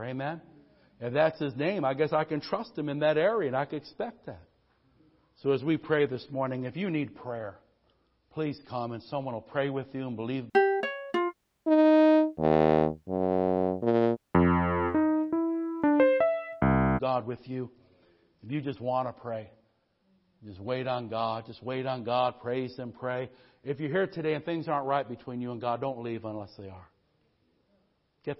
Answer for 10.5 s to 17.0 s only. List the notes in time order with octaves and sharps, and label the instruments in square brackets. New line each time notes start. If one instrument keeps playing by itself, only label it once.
[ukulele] G4
C#5
F4
[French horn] D#4
D#2
F#2
A#2
[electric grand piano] F2
D#4
E4
D4
C5
E5
C2